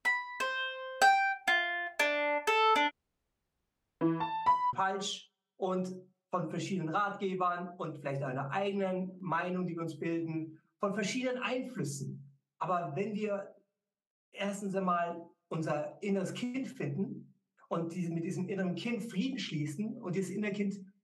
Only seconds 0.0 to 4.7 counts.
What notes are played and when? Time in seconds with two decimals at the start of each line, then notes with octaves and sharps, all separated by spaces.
0.05 B5
0.40 C5
1.02 G5
1.48 F4
1.99 D4
2.47 A4
2.76 D4
4.01 E3
4.20 A5
4.46 B5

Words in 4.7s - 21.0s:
falsch und von verschiedenen Ratgebern und vielleicht einer eigenen Meinung, die wir uns bilden, von verschiedenen Einflüssen. Aber wenn wir erstens einmal unser inneres Kind finden und mit diesem inneren Kind Frieden schließen und dieses innere Kind